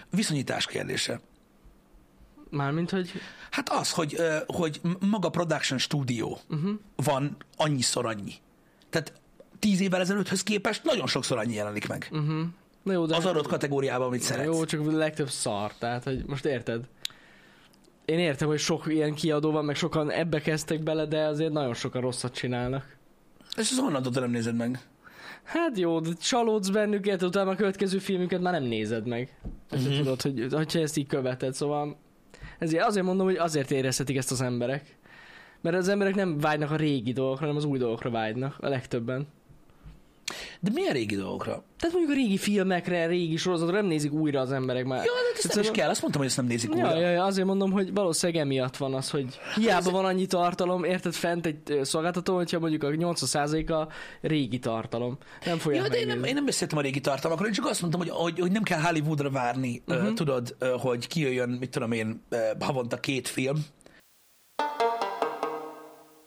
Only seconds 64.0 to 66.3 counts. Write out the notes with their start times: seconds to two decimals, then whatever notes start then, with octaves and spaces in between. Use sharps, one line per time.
64.59 D4
64.80 A#3
65.01 G3
65.22 D#3
65.43 D#3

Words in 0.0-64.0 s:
Viszonyítás kérdése. Mármint, hogy Hát az, hogy, hogy maga production stúdió uh-huh. van annyiszor annyi. Tehát tíz évvel ezelőtthöz képest nagyon sokszor annyi jelenik meg. Uh-huh. Na jó, de Az adott kategóriában, amit Na szeretsz. Jó, csak a legtöbb szar, tehát hogy most érted? Én értem, hogy sok ilyen kiadó van, meg sokan ebbe kezdtek bele, de azért nagyon sokan rosszat csinálnak. És az honnan nem nézed meg? Hát jó, de csalódsz bennük, utána a következő filmüket már nem nézed meg. Mhm. Tudod, hogy, hogyha ezt így követed, szóval ezért azért mondom, hogy azért érezhetik ezt az emberek. Mert az emberek nem vágynak a régi dolgokra, hanem az új dolgokra vágynak, a legtöbben. De milyen régi dolgokra? Tehát mondjuk a régi filmekre, régi sorozatra nem nézik újra az emberek már. Jó, de ezt nem is kell, azt mondtam, hogy ezt nem nézik újra. Ja, ja, ja, azért mondom, hogy valószínűleg emiatt van az, hogy hiába van annyi tartalom, érted fent egy szolgáltató, hogyha mondjuk a 80%-a régi tartalom. Nem fogják Ja, de én nem, én nem beszéltem a régi tartalmakról, én csak azt mondtam, hogy, hogy, hogy nem kell Hollywoodra várni, uh-huh. uh, tudod, uh, hogy kijöjjön, mit tudom én, uh, havonta két film,